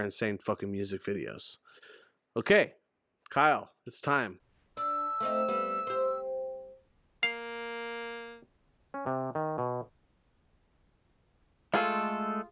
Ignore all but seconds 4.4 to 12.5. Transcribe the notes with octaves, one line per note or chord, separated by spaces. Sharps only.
D4 E6
A3 C4 D#4
G3 B3
G4 C5
A#3 F5
C#4
C3
D#3
B2
G#3 A3 F4 G#4 A4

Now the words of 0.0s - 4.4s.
insane fucking music videos okay kyle it's time